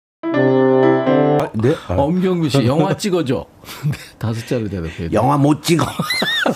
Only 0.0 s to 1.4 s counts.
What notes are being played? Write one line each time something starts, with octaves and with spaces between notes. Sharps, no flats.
E4
C3 D4
E4
D3 C4